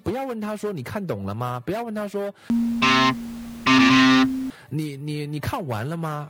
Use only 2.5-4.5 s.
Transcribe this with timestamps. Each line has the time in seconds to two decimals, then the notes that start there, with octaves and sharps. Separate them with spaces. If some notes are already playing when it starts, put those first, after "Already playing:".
Already playing: A#3
2.83 C3
3.66 C3 C4
3.79 A#2
3.90 C3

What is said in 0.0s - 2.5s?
不要问他说你看懂了吗？不要问他说